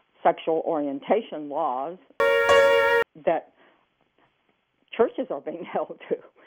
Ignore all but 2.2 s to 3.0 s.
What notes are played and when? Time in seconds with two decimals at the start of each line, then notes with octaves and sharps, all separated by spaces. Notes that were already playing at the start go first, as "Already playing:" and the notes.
Already playing: A#4 C#5
2.49 C#5